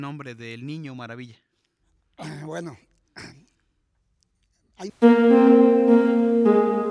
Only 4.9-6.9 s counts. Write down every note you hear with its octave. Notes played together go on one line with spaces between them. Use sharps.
A#3
C4
A#3
G#3